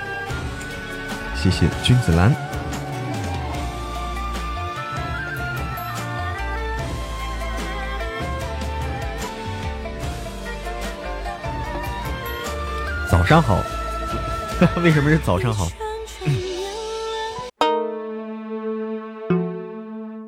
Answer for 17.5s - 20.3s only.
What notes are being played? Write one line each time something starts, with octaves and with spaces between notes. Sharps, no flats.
A3 D#4 A#4
F3 F#4